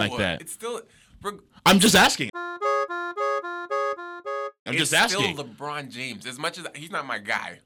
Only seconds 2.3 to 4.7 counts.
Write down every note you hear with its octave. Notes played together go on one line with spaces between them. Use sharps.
F4
G#4 C#5
F4
G#4 C#5
F4
G#4 C#5
F4
G#4 C#5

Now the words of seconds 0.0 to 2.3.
like that. It's still. I'm just asking.